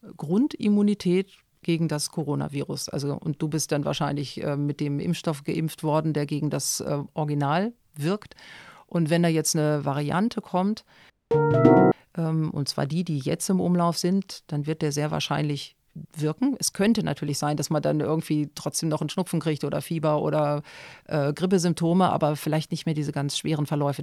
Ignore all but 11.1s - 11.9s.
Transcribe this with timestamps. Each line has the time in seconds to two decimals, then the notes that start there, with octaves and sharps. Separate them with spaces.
11.31 D3 A#4
11.51 B2 E5
11.65 B3 C4 D#4 E4 F#4 A#4
11.77 F#3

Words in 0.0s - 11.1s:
Grundimmunität gegen das Coronavirus. Also und du bist dann wahrscheinlich äh, mit dem Impfstoff geimpft worden, der gegen das äh, Original wirkt. Und wenn da jetzt eine Variante kommt,